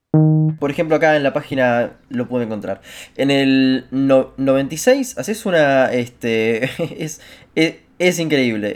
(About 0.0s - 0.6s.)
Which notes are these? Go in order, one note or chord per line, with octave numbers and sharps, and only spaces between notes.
D#3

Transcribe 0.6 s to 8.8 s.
por ejemplo, acá en la página lo puedo encontrar. En el 96 haces una. Este. es, es increíble.